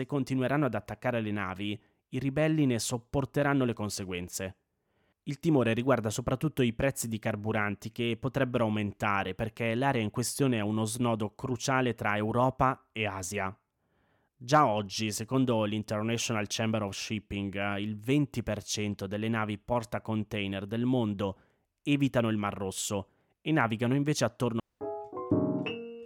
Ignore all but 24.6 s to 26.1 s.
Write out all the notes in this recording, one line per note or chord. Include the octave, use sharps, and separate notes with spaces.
G#4 E5 G#5
F#4 B4 C6
B2 D3 F#3 C#4 D#4 G#4
A#3 E7 F7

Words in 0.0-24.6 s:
continueranno ad attaccare le navi, i ribelli ne sopporteranno le conseguenze. Il timore riguarda soprattutto i prezzi di carburanti che potrebbero aumentare perché l'area in questione è uno snodo cruciale tra Europa e Asia. Già oggi, secondo l'International Chamber of Shipping, il 20% delle navi porta-container del mondo evitano il Mar Rosso e navigano invece attorno